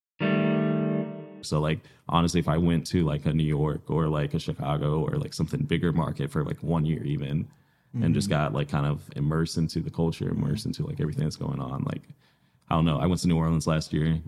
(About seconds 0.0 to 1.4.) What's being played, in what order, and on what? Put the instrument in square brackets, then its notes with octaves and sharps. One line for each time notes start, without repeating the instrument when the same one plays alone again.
[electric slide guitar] D#3 G3 A3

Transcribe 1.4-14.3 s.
So like honestly, if I went to like a New York or like a Chicago or like something bigger market for like one year even, and just mm. got like kind of immersed into the culture, immersed into like everything that's going on. Like I don't know. I went to New Orleans last year.